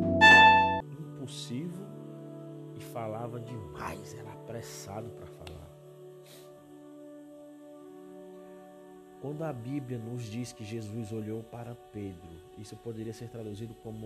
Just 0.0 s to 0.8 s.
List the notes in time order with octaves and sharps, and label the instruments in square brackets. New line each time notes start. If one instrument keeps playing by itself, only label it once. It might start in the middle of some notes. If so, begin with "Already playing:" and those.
Already playing: [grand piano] F#2 E3 B3 E4
[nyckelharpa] A5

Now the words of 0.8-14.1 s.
impulsivo e falava demais, era apressado para falar. Quando a Bíblia nos diz que Jesus olhou para Pedro, isso poderia ser traduzido como